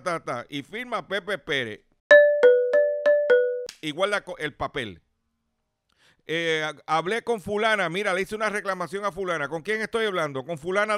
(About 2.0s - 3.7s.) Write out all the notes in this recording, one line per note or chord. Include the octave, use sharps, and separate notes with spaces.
D5
B4
D5
D5
B4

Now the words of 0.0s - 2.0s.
ta, ta. Y firma Pepe Pérez.